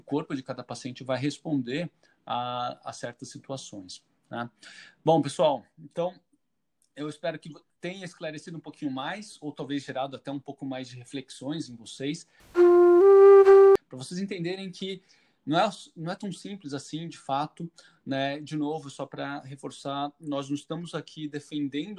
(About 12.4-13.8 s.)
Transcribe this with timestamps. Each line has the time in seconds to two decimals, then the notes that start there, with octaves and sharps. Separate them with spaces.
12.56 F4
13.01 G4
13.45 G4